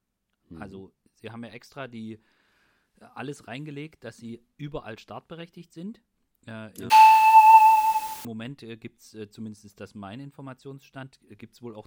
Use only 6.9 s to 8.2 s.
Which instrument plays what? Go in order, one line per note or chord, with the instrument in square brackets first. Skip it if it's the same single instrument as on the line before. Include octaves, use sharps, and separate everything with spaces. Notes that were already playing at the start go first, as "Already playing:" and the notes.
[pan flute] A5